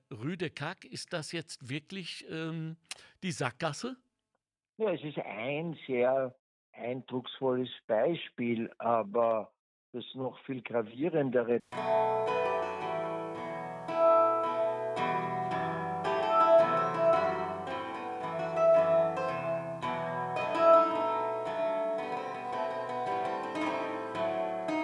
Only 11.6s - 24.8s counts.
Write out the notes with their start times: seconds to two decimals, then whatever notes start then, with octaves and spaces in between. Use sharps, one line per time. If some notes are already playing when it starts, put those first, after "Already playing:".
11.72 B2 F#3 A3
12.26 F#2 F#3 A3 B4
12.45 G4
12.62 F#4
12.80 A2 E3 G3
13.35 E2 B2 F#3
13.88 B2 A3 E4
14.43 B2 A3
14.96 E2 B2 G3 F#4
15.51 F#2 E3 G3
16.04 A2 F#3 A3 G4
16.23 A4
16.40 E4
16.58 E2 C3 F#3 A3 B3
16.77 C4
16.94 E4
17.13 F#2 E3 G3 F#4
17.67 A2 G3 C4
17.94 B3
18.20 F#2 E3 A3
18.39 F#4
18.56 E5
18.74 F#2 E3 A3
19.17 C5
19.28 E2 C3
19.82 E2 B2 F#3
20.36 G2 F#3 A3 D#5
20.55 E4
20.73 D#4
20.91 B2 A3
21.45 G2 F#3 A3
21.98 B2 G3 B3
22.12 B3
22.17 C4
22.34 B3
22.52 B2 A3 C4
22.70 C4
22.89 B3
23.06 A2 G3 B3
23.25 C4
23.43 C4
23.55 D#4
23.61 A2 G3 C4
24.15 A2 F#3 A3
24.68 D#4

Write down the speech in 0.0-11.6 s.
Rüde Kack? Ist das jetzt wirklich ähm, die Sackgasse? Ja, es ist ein sehr eindrucksvolles Beispiel, aber das noch viel gravierendere,